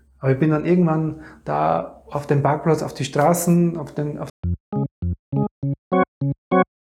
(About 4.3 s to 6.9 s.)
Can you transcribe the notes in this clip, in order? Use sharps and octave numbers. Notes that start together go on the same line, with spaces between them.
F2
C#3 G#3
F2
C#3 G#3
C#3
F#3 C4 F#4 C#5
C#3
F#3 C4 F#4 C#5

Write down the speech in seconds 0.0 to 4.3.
Aber ich bin dann irgendwann da auf dem Parkplatz, auf die Straßen, auf, den, auf